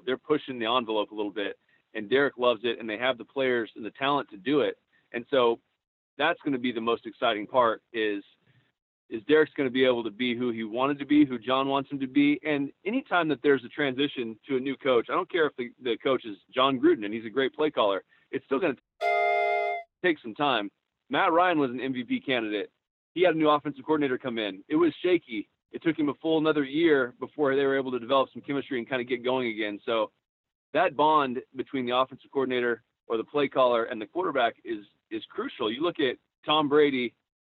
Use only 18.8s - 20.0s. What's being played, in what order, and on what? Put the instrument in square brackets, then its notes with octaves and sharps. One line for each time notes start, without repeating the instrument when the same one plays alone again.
[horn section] G#4 A#4 D#5 [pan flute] F5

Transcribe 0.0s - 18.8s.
They're pushing the envelope a little bit, and Derek loves it, and they have the players and the talent to do it. And so that's going to be the most exciting part is is Derek's going to be able to be who he wanted to be, who Jon wants him to be. And anytime that there's a transition to a new coach, I don't care if the, the coach is Jon Gruden and he's a great play caller, it's still going to